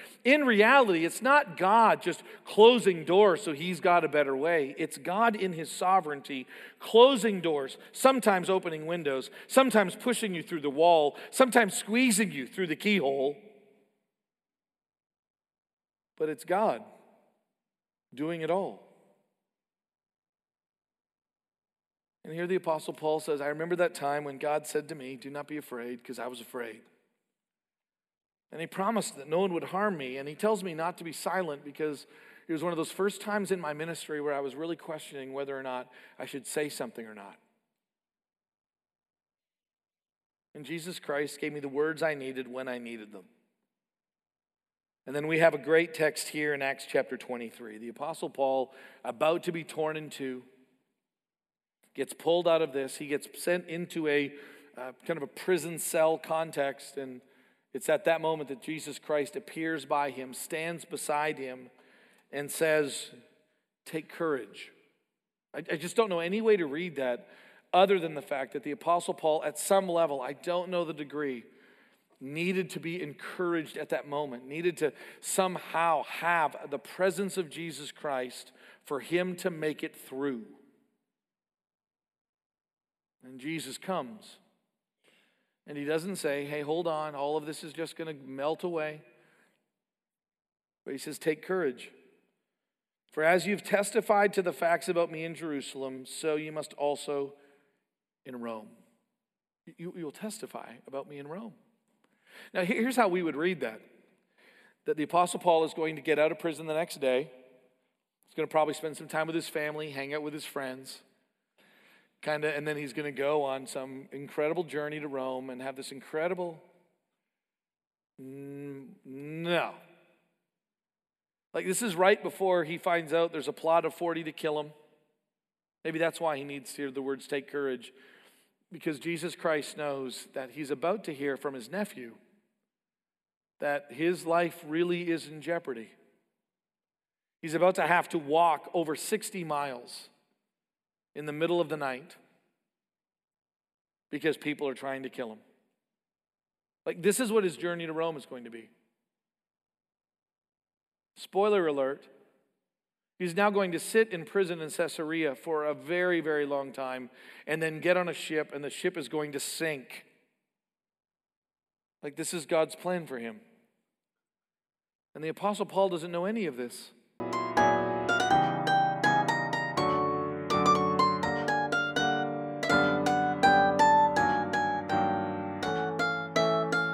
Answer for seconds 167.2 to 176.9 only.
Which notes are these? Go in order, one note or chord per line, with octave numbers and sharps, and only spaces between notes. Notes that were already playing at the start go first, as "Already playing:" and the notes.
Already playing: A#2 F#3 B3 E4 G#4
C6
A#2 F#3 B3 E4 G#4 G#5
F5
F#5
C#3 E3 G3 B3 D#4 G5
G5
C#3 E3 G3 B3 D#4 G#5
A#5
A#5
F#2 D3 F#3 A3 C#6
F#2 D3 F#3 A3 D6
D6
C#6
C6
D3 G3 A#3 A#5
G#5
F5
D3 G3 A#3 F#5
E5
F#2 D3 G3 B3 D4 F5
F#5
F#2 D3 G3 B3 D4 G5
A5
G2 D#3 F#3 A#3 G#5
G#5
G2 D#3 F#3 A#3 G5
E3 A3 C#4 F#5
F5
E3 A3 C#4 E5
F5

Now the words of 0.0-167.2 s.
In reality, it's not God just closing doors so he's got a better way. It's God in his sovereignty closing doors, sometimes opening windows, sometimes pushing you through the wall, sometimes squeezing you through the keyhole. But it's God doing it all. And here the Apostle Paul says, I remember that time when God said to me, Do not be afraid, because I was afraid. And he promised that no one would harm me. And he tells me not to be silent because it was one of those first times in my ministry where I was really questioning whether or not I should say something or not. And Jesus Christ gave me the words I needed when I needed them. And then we have a great text here in Acts chapter 23. The Apostle Paul, about to be torn in two, gets pulled out of this. He gets sent into a uh, kind of a prison cell context. And it's at that moment that Jesus Christ appears by him, stands beside him, and says, Take courage. I, I, just don't know any way to read that other than the fact that the Apostle Paul, at some level, I don't know the degree, needed to be encouraged at that moment, needed to somehow have the presence of Jesus Christ for him to make it through. And Jesus comes. And he doesn't say, hey, hold on, all of this is just going to melt away. But he says, take courage. For as you've testified to the facts about me in Jerusalem, so you must also in Rome. You, will testify about me in Rome. Now, here's how we would read that that the Apostle Paul is going to get out of prison the next day. He's going to probably spend some time with his family, hang out with his friends kind of, and then he's going to go on some incredible journey to Rome and have this incredible. No. Like, this is right before he finds out there's a plot of 40 to kill him. Maybe that's why he needs to hear the words take courage, because Jesus Christ knows that he's about to hear from his nephew that his life really is in jeopardy. He's about to have to walk over 60 miles in the middle of the night because people are trying to kill him. Like, this is what his journey to Rome is going to be. Spoiler alert. He's now going to sit in prison in Caesarea for a very, very long time and then get on a ship, and the ship is going to sink. Like, this is God's plan for him. And the Apostle Paul doesn't know any of this.